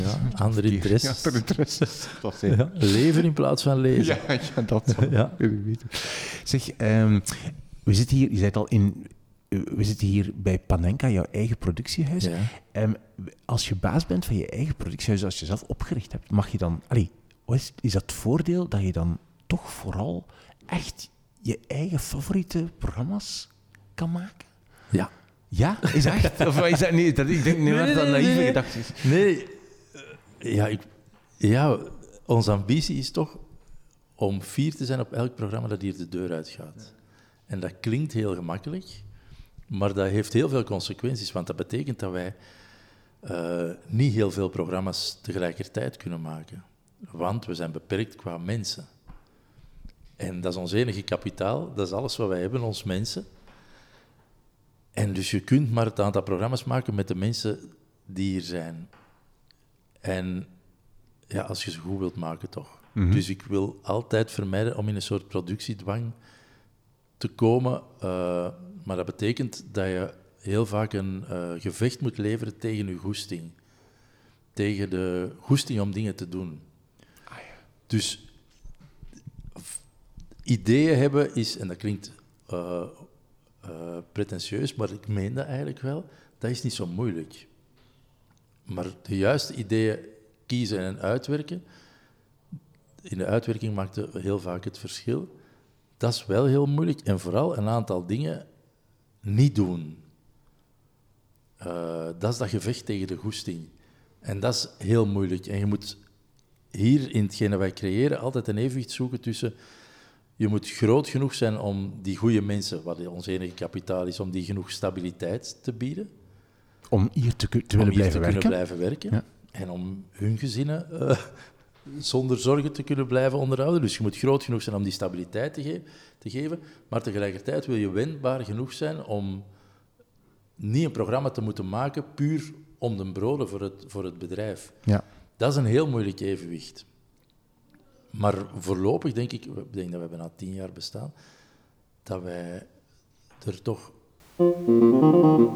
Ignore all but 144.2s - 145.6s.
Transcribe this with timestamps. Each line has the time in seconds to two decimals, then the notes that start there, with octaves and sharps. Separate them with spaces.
144.39 F3
144.68 A#2
144.81 A#2
144.92 C3
145.01 D#3
145.13 F3
145.23 D#3
145.38 A#2